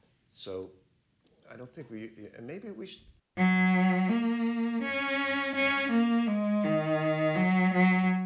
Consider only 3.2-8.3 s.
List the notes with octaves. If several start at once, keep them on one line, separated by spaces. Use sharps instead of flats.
F#3
A#3
C#4
C#4
A#3
G#3
D#3
F#3
F#3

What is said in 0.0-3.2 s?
so I don't think we, and maybe we, sh-